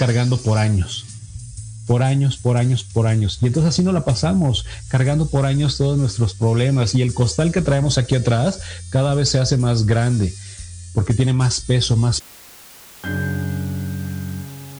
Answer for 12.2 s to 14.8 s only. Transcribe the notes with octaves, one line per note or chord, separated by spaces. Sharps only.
F#2 C#3 D4 G6